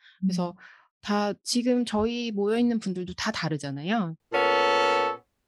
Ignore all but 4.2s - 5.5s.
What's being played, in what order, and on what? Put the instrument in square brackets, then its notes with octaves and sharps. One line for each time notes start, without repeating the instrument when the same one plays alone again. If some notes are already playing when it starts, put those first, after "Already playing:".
[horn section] A#2 B3 C#4 A4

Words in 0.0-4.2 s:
그래서 다 지금 저희 모여 있는 분들도 다 다르잖아요.